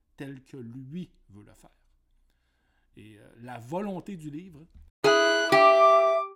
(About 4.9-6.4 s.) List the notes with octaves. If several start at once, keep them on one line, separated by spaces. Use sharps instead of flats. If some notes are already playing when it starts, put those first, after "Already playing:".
E4 G#4 F#6
G4 E5 D6